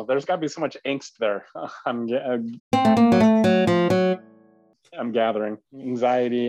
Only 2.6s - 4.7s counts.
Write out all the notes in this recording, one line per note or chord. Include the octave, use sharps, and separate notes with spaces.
C4
A3
A#3
F#3
A3
F#3
F3
F#3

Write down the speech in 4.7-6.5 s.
i'm gathering anxiety